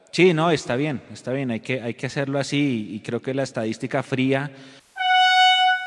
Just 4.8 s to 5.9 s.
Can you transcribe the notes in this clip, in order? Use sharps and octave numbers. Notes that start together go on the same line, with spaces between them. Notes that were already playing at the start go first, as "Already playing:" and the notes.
F#5